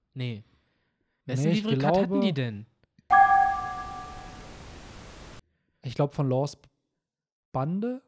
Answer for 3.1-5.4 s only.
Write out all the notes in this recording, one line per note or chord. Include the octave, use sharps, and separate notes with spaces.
F#5 G5 D6 G#6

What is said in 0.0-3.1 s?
Nee. Wessen Nee, ich Vivre-Card hatten die denn?